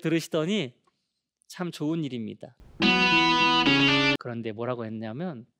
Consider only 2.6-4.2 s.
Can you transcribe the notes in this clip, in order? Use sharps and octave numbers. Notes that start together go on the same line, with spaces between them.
E3
F#3 B3
E3
E3
C#3 C#4
C#4
D4